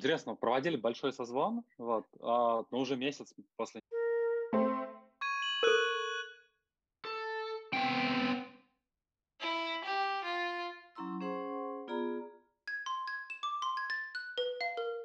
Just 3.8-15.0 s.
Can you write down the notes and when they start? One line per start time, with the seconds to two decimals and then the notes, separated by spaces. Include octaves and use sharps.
3.92 A#4
4.53 A3 C4 C6
5.21 C#6 G#6 D#7
5.42 F#7
5.63 A4 A#4 F#6 D#7
7.05 A4
7.73 B3 C4 E5 G5
9.40 E4
9.85 G4
10.24 F4
10.95 F#3 C#4 E4 A#5 C6 E6
11.20 C#4 G#4 C5 F#5 C6 C#6
11.88 B3 F4 G#4 D5 A#5 B5
12.68 G#6
12.86 C6
13.07 G#6
13.30 E7
13.43 D6
13.62 C6
13.77 G#6
13.90 A6
14.15 F#6
14.38 B4
14.61 F5
14.77 A#4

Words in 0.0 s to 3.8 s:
интересно, проводили большой созвон, вот, а, ну, уже месяц после